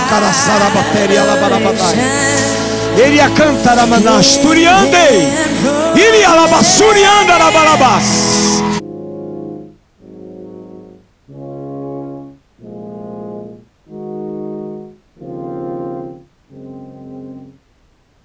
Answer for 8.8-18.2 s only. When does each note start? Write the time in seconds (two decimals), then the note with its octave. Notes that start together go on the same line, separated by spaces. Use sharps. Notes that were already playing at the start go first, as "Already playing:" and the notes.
Already playing: G#2 D#3 F#3 C#4 F4
9.98 G#1 G#2 F#3
11.28 C#2 C#3 G#3 C#4 F4
12.57 C2 A#2 F3 G#3
13.87 D#3 G#3 D#4 F#4
15.17 D#2 C#3 F3 C4 F4
16.47 F#2 C#3 G#3 C4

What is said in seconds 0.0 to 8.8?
caraçara bateria ala barabadai. Iria cantar amanash turiande. Iria alabassurianda alabalabas.